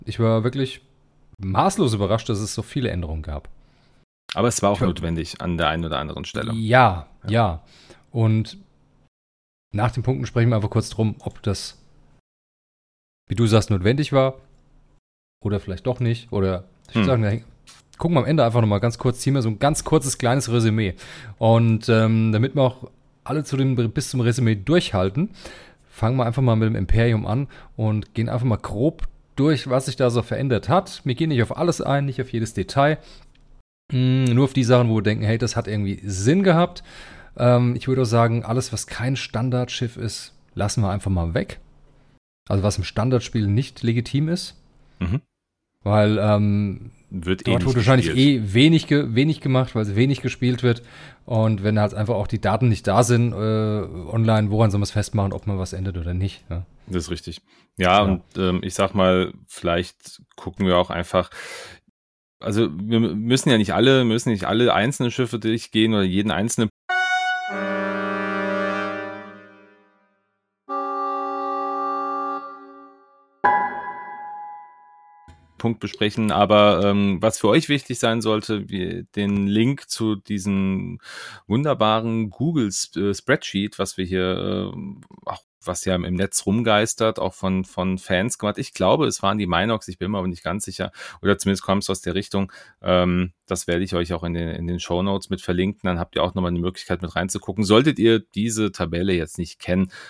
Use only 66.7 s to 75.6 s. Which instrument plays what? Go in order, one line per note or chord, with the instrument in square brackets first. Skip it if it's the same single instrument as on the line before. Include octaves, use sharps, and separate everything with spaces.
[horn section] F#5
G#2 G3
[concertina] C#4 G4
[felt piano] G#5 B5 G#6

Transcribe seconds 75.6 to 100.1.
Punkt besprechen, aber ähm, was für euch wichtig sein sollte, wie den Link zu diesem wunderbaren Google äh, Spreadsheet, was wir hier äh, auch was ja im Netz rumgeistert, auch von, von Fans gemacht. Ich glaube, es waren die Minox, ich bin mir aber nicht ganz sicher. Oder zumindest kommt es aus der Richtung. Ähm, das werde ich euch auch in den, in den Show Notes mit verlinken. Dann habt ihr auch nochmal eine Möglichkeit mit reinzugucken. Solltet ihr diese Tabelle jetzt nicht kennen,